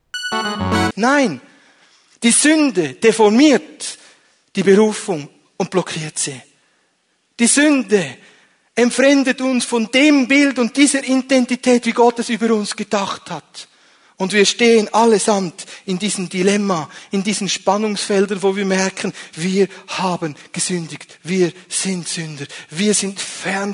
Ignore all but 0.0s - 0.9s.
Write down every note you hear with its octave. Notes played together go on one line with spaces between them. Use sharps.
F#6
A3 F#4
G#3
F#2
A3 E4 F#5